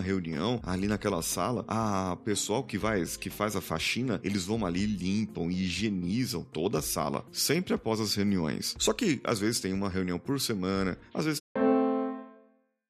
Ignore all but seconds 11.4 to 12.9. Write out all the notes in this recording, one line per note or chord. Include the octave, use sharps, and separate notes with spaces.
A3 C4